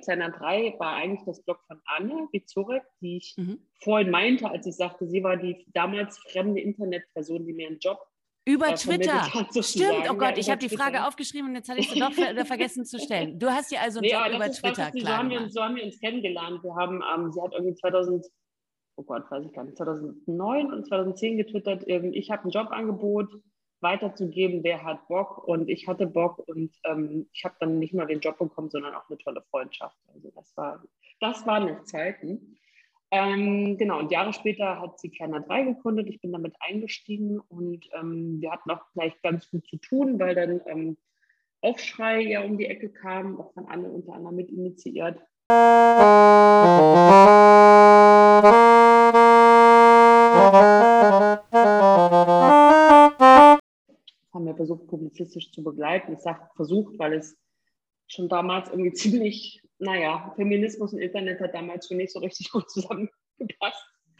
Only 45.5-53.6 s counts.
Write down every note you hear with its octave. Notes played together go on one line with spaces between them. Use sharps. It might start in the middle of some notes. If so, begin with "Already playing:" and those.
Already playing: A#3
G#3
F3
D#3
F3
G3
G#3
G#3
A#3
A#3
F3
G3
G3
G#3
A#3
G#3
G3
G#3
A#3
G#3
G3
F3
F3
F3
C4
D4
D#4
D4
C4
D4